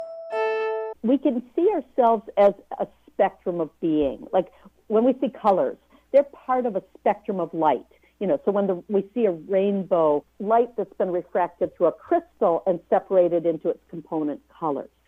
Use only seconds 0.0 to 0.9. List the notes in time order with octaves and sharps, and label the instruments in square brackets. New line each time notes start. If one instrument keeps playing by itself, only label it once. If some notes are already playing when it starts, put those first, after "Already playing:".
Already playing: [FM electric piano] E5
[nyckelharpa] A4 [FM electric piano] E5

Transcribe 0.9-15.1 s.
We can see ourselves as a spectrum of being. Like when we see colors, they're part of a spectrum of light. You know, so when the, we see a rainbow, light that's been refracted through a crystal and separated into its component colors.